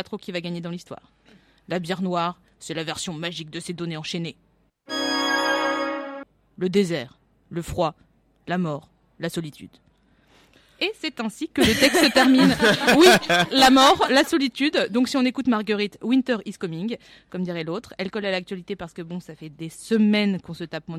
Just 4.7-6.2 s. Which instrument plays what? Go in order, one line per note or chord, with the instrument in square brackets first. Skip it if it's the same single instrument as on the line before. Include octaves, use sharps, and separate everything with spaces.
[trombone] B2 [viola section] C#4 [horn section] D#4 [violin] G#6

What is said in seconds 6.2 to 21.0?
Le désert, le froid, la mort, la solitude. Et c'est ainsi que le texte se termine. Oui, la mort, la solitude. Donc si on écoute Marguerite, Winter is coming, comme dirait l'autre. Elle colle à l'actualité parce que bon, ça fait des semaines qu'on se tape moins